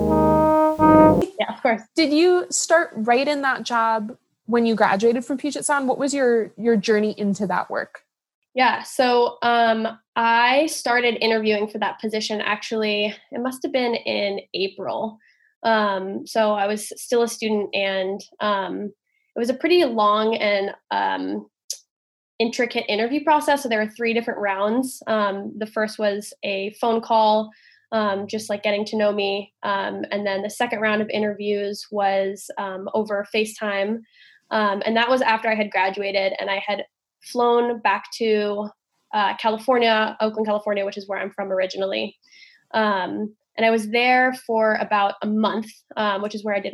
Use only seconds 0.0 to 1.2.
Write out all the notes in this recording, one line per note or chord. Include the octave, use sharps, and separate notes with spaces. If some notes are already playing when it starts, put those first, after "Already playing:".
Already playing: D#2 D#3 G#3
D#4
G#1 G2 F3 D#4